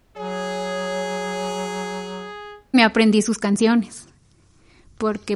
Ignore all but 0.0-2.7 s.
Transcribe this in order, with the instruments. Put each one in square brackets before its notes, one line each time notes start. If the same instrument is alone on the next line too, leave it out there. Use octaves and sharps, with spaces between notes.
[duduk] F#3 [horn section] G#4 [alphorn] C#5